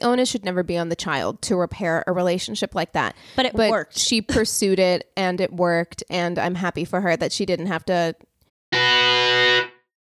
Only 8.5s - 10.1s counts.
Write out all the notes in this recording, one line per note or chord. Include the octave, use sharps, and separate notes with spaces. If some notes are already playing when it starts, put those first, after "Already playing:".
F#4 B4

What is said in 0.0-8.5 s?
onus should never be on the child to repair a relationship like that. But it worked. She pursued it and it worked and I'm happy for her that she didn't have to